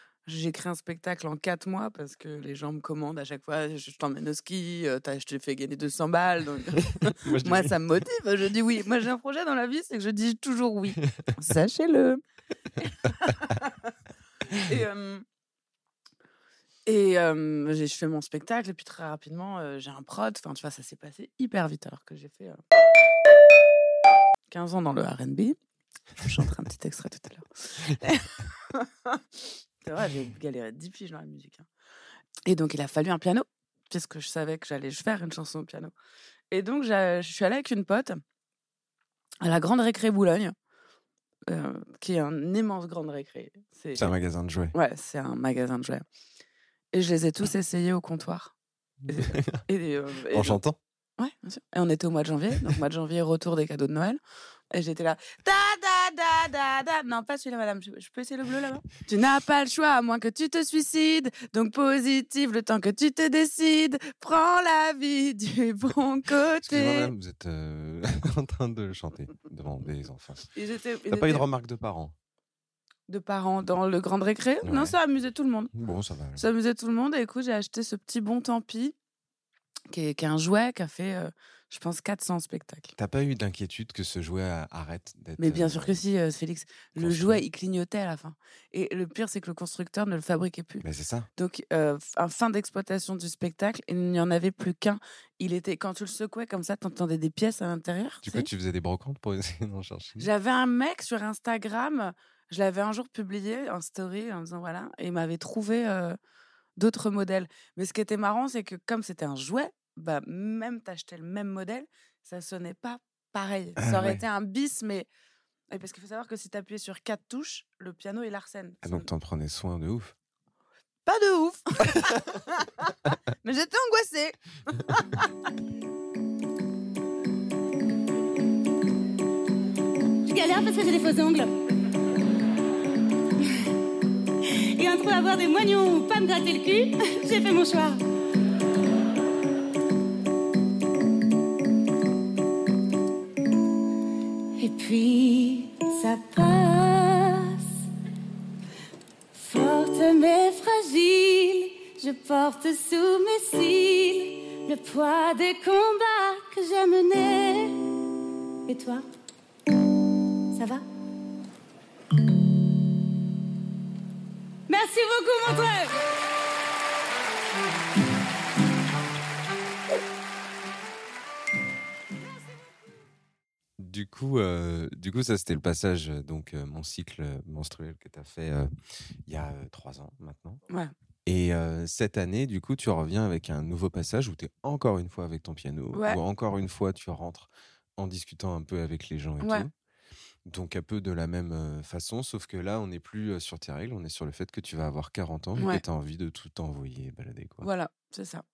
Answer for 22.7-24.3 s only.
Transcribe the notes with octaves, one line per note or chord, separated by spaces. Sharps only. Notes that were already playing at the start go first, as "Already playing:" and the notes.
E5
D7
D5
D#7
G5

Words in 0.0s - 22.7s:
J'ai créé un spectacle en quatre mois parce que les gens me commandent à chaque fois. Je, t'emmène au ski, euh, t'as- je te fais gagner 200 balles. Donc... Moi, ça me motive. Je dis oui. Moi, j'ai un projet dans la vie, c'est que je dis toujours oui. Sachez-le. et euh, et euh, j'ai- je fais mon spectacle et puis très rapidement, euh, j'ai un prod. Enfin, tu vois, ça s'est passé hyper vite alors que j'ai fait euh,